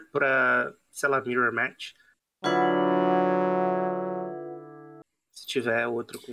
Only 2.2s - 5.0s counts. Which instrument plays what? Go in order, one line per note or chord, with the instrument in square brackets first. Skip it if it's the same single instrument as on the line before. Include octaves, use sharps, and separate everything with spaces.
[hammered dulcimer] D3 E4 D5 [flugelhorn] F#3 [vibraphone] F4 B4 F#5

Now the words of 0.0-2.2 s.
pra, sei lá, mirror match.